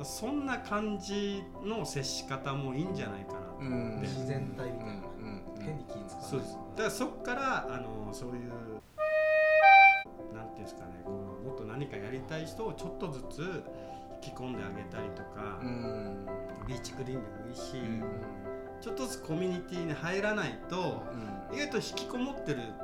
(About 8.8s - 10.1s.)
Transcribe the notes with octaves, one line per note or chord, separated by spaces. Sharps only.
D#5
G5